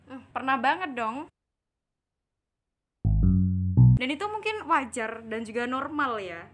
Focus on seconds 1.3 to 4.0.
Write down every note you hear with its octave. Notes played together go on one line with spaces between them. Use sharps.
G#1
F#2
B1